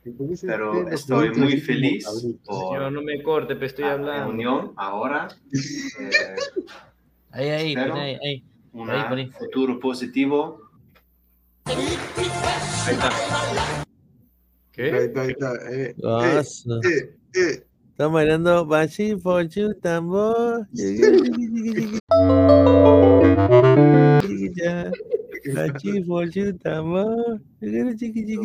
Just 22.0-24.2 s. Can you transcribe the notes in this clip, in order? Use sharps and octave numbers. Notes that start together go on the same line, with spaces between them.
F#2 E5
C5
D5
B4
A4
G4
F#2 E4
G2
B2
C3
D3 D4
C4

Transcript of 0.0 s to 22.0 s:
pero estoy muy feliz por no me corte, pero estoy hablando. la reunión ahora. Eh, ahí, ahí, ahí, ahí, Un futuro positivo. Ahí está. ¿Qué? Ahí está, ahí está. Eh, eh, Están bailando Bachi Fortune Tambor.